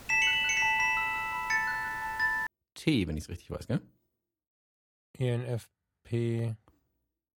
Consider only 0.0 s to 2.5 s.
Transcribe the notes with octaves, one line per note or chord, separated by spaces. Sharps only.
A5 B6 E7
C#7 F#7
F#6
F#7
E7
F#6 C#7
B6 E7
A5
B5 B6 E7
E6
E6
B5
A5 A6 C#7
F#6
F#6
A5
B5 A6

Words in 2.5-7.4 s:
T, wenn ich es richtig weiß, gell? ENFP.